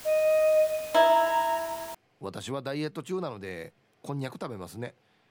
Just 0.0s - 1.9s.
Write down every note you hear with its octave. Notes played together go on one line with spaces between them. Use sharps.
D#5
E4 A#5